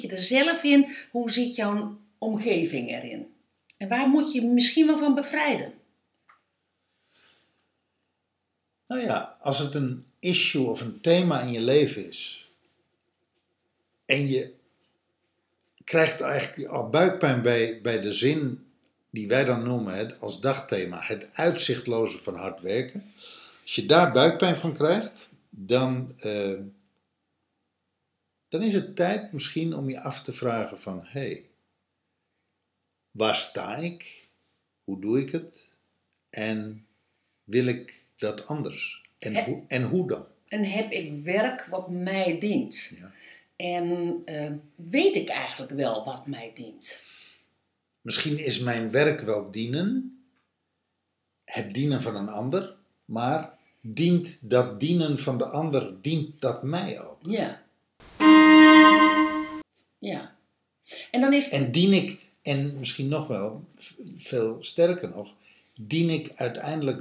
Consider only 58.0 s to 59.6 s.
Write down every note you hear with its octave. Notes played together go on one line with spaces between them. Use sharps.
D#4 C6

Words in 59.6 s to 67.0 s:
Ja. En dan is En dien ik, en misschien nog wel, veel sterker nog, dien ik uiteindelijk